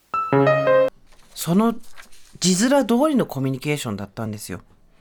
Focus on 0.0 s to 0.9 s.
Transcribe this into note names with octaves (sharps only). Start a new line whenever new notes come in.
E6
C#3
D#5
C5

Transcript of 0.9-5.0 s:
その字面通りのコミュニケーションだったんですよ。